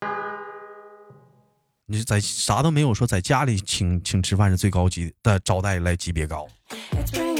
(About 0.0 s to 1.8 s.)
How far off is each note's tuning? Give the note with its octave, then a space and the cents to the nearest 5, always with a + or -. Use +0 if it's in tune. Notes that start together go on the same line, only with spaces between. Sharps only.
G#3 +0 G4 +45 B4 +0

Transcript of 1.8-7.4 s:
你在啥都没有说，在家里请请吃饭是最高级的招待来级别高。